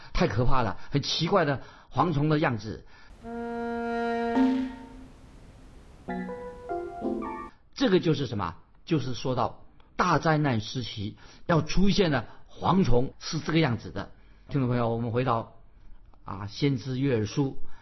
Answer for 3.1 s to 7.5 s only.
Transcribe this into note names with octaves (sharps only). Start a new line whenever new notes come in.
A#3
C4
F#3 B3 F5 G#5 A6 B6
B4
F4 G4 F5
A3 B3 C4 E4 F4 G4
A5 A#5 C#6 D6